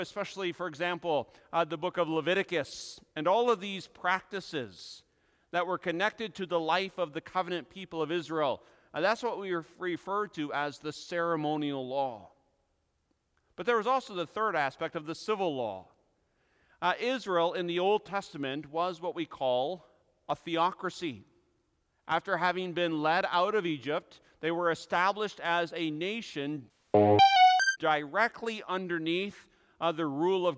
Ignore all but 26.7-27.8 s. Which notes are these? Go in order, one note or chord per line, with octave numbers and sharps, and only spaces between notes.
G#2
G5
F#5
G6